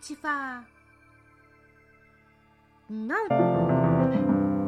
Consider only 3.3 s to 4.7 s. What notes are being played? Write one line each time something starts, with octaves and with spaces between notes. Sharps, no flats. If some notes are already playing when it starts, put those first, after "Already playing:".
Already playing: C3 A3 D5 F5
F3
E2
C3
E2
C4
G2
G2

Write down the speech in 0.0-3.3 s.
ci fa... Non